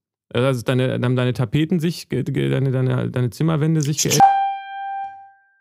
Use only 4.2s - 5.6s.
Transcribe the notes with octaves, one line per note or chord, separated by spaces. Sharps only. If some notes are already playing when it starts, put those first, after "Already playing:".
Already playing: G5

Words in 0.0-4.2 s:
Also deine, haben deine Tapeten sich, deine, deine, deine Zimmerwände sich ich geändert?